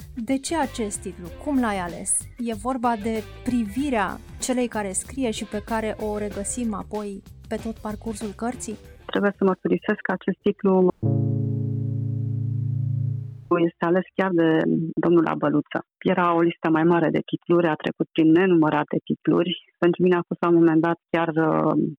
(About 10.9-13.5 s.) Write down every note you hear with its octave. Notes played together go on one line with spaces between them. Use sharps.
A2 C#3